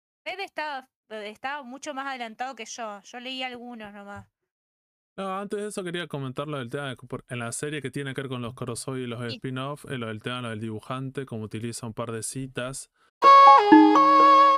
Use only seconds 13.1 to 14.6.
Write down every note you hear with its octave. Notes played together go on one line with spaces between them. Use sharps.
B4 C#5
G#5
G#4
D#4
C#5 C#6
B4